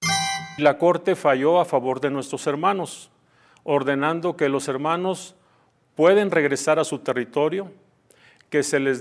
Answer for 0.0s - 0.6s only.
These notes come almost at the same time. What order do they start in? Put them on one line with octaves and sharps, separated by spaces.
C6 D6 G5 B5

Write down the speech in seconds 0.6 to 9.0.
la Corte falló a favor de nuestros hermanos, ordenando que los hermanos pueden regresar a su territorio, que se les